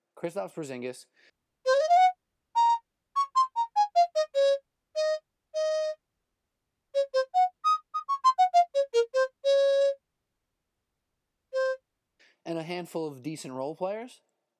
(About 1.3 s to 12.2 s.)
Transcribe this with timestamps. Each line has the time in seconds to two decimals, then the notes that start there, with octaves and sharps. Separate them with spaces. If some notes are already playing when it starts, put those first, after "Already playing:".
1.65 C5
1.74 C#5
1.80 D#5
1.89 F5
1.96 F#5
2.55 A#5
3.16 C#6
3.35 C6
3.56 A#5
3.76 G#5
3.95 F5
4.15 D#5
4.34 C#5
4.95 D#5
5.54 D#5
6.94 C#5
7.13 C5
7.34 F#5
7.64 D#6
7.94 D#6
8.08 C#6
8.24 C6
8.38 F#5
8.53 F5
8.74 C#5
8.93 A#4
9.14 C5
9.44 C#5
11.53 C5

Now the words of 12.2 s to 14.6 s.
and a handful of decent role players